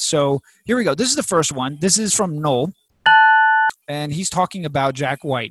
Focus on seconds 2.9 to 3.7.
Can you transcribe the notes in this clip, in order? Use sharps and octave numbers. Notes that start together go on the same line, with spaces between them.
A5 F#6 A6 F#7